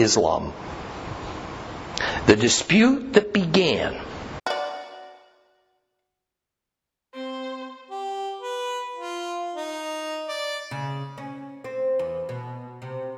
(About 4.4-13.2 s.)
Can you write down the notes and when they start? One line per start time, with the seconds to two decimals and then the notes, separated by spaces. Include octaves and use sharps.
4.46 F#4 D5
7.14 C4 C5
7.90 G4
8.40 B4
8.95 F4
9.55 D#4
10.28 D5
10.71 C#3
11.18 C#4
11.64 C4
11.99 E2
12.29 B2
12.82 C3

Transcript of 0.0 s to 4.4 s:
Islam. The dispute that began